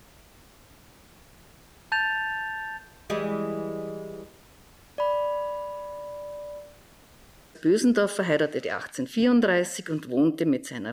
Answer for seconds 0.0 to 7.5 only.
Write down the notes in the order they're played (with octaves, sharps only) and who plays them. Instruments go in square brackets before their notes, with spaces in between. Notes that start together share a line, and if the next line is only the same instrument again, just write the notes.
[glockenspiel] A5 G6 A6 F7
[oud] E3 G3 G#3
[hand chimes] D5 B5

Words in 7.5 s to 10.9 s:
Bösendorfer heiratete 1834 und wohnte mit seiner